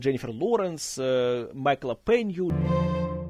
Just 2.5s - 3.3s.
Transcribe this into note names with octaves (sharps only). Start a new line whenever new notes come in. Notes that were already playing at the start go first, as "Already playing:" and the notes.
Already playing: E2 D3 F3
C5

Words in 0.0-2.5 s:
Дженнифер Лоренс, э, Майкла Пенью,